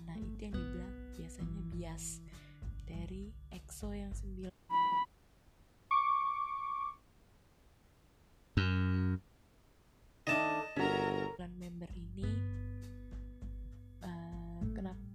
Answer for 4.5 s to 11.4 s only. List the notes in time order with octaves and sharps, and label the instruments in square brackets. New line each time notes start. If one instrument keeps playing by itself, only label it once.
[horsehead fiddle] B5
[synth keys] C#6 D6
[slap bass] F#2
[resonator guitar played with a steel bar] D#3 A3 D4 [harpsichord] D#5 A5
[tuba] G1 [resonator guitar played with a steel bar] C#4 F#4 [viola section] A4 A#4 A#5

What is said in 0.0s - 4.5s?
Nah itu yang dibilang biasanya bias dari EXO yang 9